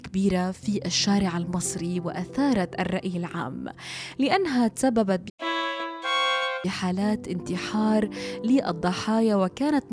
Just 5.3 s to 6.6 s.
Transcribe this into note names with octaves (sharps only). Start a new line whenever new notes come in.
E4 C#5
C5 F5 G5 C#6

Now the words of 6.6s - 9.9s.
بحالات انتحار للضحايا وكانت